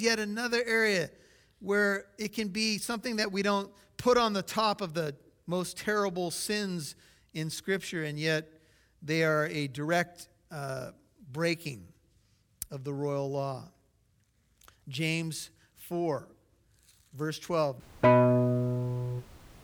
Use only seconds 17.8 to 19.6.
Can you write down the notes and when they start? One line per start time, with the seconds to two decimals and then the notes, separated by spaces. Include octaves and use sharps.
18.03 B2 D#5 B5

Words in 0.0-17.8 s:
yet another area where it can be something that we don't put on the top of the most terrible sins in Scripture, and yet they are a direct uh, breaking of the royal law. James 4, verse 12.